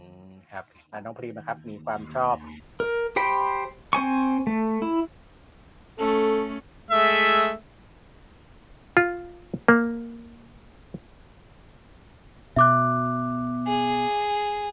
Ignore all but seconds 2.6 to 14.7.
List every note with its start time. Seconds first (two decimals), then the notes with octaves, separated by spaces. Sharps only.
2.80 A#4
3.16 G4 C5 G5 B5
3.93 C4 C5 G#5 C#6
4.47 A3
4.82 E4
5.98 A3 C#4 A4
6.90 G#3 A3 E5
8.97 F4
9.68 A#3
12.56 B2 E5 D6 F#6
13.67 G#4